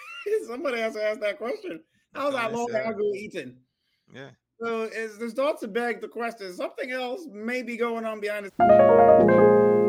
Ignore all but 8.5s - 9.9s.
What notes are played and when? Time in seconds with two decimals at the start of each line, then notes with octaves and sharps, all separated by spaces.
8.59 A#2 F5
8.64 G#3
8.69 D#5
8.79 C#5
8.89 A#4
8.99 F5
9.08 D#5
9.18 A#2 F3 G#3
9.28 C5
9.38 G#4